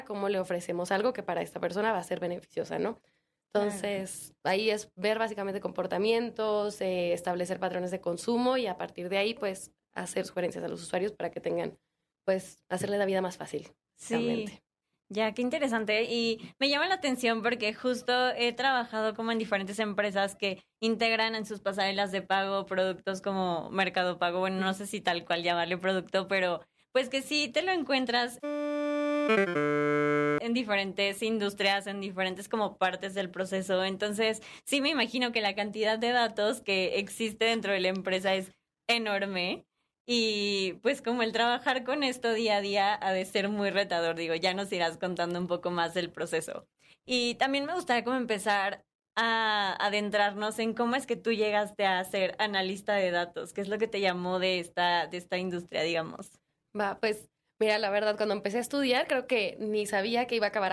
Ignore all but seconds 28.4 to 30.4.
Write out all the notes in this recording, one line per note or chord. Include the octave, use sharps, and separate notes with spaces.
D4
A3
G3
F3
D3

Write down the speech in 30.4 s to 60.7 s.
en diferentes industrias, en diferentes como partes del proceso. Entonces, sí me imagino que la cantidad de datos que existe dentro de la empresa es enorme. Y pues como el trabajar con esto día a día ha de ser muy retador, digo, ya nos irás contando un poco más del proceso. Y también me gustaría como empezar a adentrarnos en cómo es que tú llegaste a ser analista de datos, qué es lo que te llamó de esta, de esta industria, digamos. Va, pues Mira, la verdad, cuando empecé a estudiar, creo que ni sabía que iba a acabar